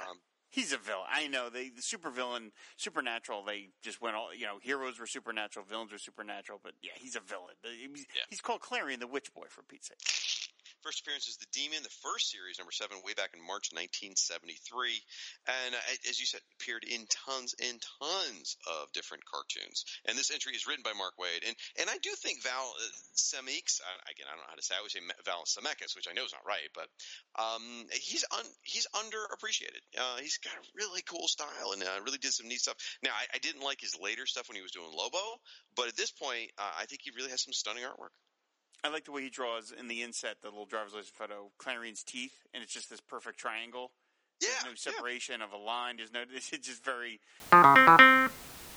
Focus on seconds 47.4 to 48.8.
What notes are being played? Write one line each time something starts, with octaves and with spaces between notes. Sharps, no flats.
F3
C#3
C4
E3
C4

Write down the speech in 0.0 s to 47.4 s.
Um, He's a villain. I know they the super villain, supernatural. They just went all you know. Heroes were supernatural, villains were supernatural. But yeah, he's a villain. He's, Yeah. he's called Klarion the Witch Boy for Pete's sake. First appearance is the Demon, the first series, number seven, way back in March 1973, and uh, as you said, appeared in tons and tons of different cartoons. And this entry is written by Mark Waid, and and I do think Val uh, again, I don't know how to say, it. I always say Val Semekis, which I know is not right, but um, he's un, he's underappreciated. Uh, he's got a really cool style and uh, really did some neat stuff. Now, I, I didn't like his later stuff when he was doing Lobo, but at this point, uh, I think he really has some stunning artwork. I like the way he draws in the inset the little driver's license photo Klarion's teeth, and it's just this perfect triangle. Yeah, There's no yeah. separation of a line. There's no. It's just very,